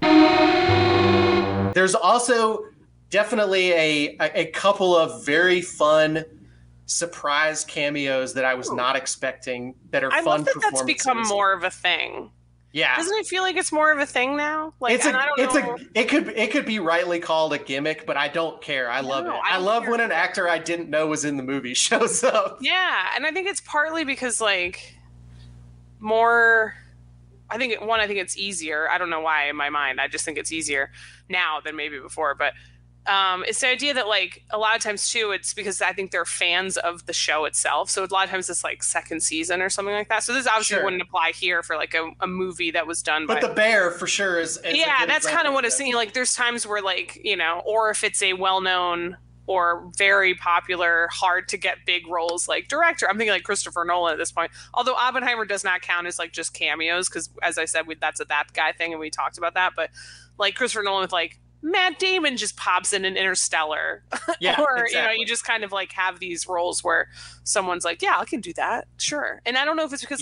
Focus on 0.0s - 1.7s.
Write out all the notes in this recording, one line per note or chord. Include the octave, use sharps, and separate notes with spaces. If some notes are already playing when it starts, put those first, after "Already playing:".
D#4 F4 F#4
G2